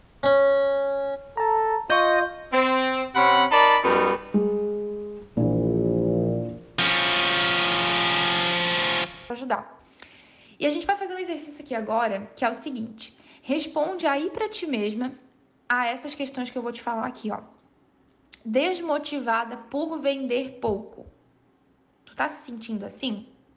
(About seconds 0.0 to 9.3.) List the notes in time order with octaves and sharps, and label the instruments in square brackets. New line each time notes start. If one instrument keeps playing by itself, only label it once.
[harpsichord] C#4
[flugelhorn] A4 [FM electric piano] A5 A#5
[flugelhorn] F4 [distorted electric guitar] D#5 [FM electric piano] C#6 G6
[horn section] C4
C3 C4 C#4 F#5 B5
D#4 A#4 D5 A5 B5
F#2 G3 B3 D#4
[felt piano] G#3
[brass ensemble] A#1 [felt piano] A#2 E3
[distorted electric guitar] F3 C#4